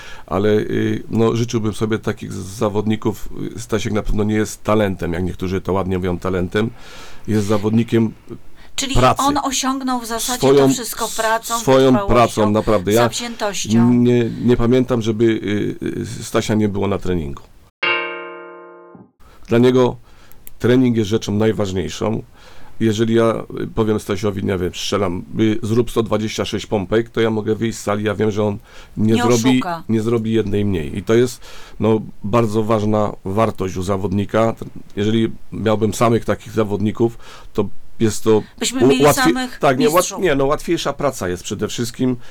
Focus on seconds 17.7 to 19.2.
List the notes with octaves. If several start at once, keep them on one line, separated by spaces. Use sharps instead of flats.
F3 D#4 A#4 C5 C#5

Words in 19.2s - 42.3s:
Dla niego trening jest rzeczą najważniejszą. Jeżeli ja y, powiem Stasiowi, nie wiem, strzelam, y, zrób 126 pompek, to ja mogę wyjść z sali, ja wiem, że on nie, Nie zrobi, oszuka. nie zrobi jednej mniej. I to jest no, bardzo ważna wartość u zawodnika. Jeżeli miałbym samych takich zawodników, to jest to Byśmy mieli samych tak, nie, łat, nie, no łatwiejsza praca jest przede wszystkim,